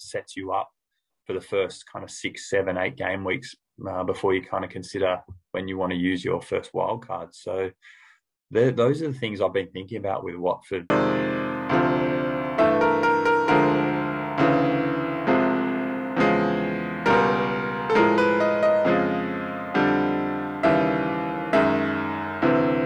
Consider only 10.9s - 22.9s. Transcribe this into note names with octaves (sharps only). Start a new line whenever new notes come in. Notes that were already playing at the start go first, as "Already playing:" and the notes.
Already playing: F2 C3 D#3 G#3 D5
D2 C3 F3
G2 E3 A3 E5
A#4
A#4
A#4
D2 D3 F3 G#3 A#4
D2 C#3 E3
C2 C3 F3 G#3
E2 C#3 F3 G#3
C#2 B2 G3 A#4
A4
A2 F3 G#3 A#4
B4
D#5
D#5
F2 C#3 F3 G#3
F2 D3 G3
D#2 C#3 E3 G3 E5
F#2 D#3 G#3 E5
D2 C3 E3